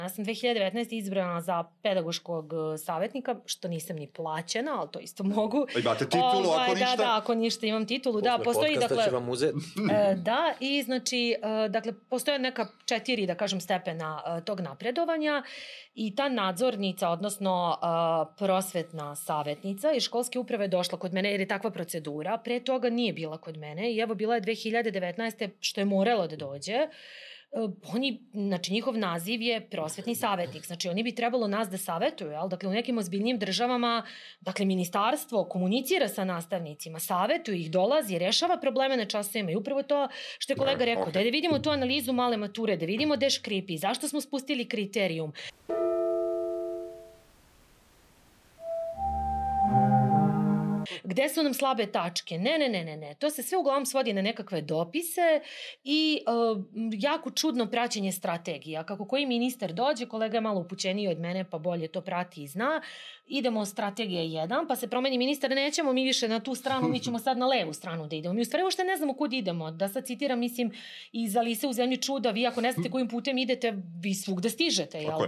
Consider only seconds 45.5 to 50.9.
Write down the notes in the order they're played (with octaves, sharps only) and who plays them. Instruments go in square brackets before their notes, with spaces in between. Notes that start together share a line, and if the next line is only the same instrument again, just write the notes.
[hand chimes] F4 A4 E5
[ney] E5
[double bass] D2 [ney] G5
[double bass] C3 G#3
D#3 G#3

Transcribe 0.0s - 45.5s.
Ja sam 2019. izbrana za pedagoškog uh, savjetnika, što nisam ni plaćena, ali to isto mogu. Imate titulu, ovaj, ako ništa? Da, da, ako ništa imam titulu. Posle da, postoji, dakle... će vam uzeti. uh, da, i znači, uh, dakle, postoje neka četiri, da kažem, stepena uh, tog napredovanja i ta nadzornica, odnosno uh, prosvetna savjetnica i škola školske uprave došla kod mene jer je takva procedura. Pre toga nije bila kod mene i evo bila je 2019. što je moralo da dođe. Eh, oni, znači njihov naziv je prosvetni savetnik, znači oni bi trebalo nas da savetuju, ali dakle u nekim ozbiljnijim državama, dakle ministarstvo komunicira sa nastavnicima, savetuje ih, dolazi, rešava probleme na časovima i upravo to što je kolega da, rekao, okay. da, da vidimo tu analizu male mature, da vidimo gde škripi, zašto smo spustili kriterijum,